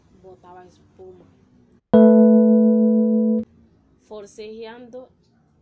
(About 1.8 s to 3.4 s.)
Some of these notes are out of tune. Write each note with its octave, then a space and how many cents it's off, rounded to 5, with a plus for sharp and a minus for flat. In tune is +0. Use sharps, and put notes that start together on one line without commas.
A3 +0 B4 -5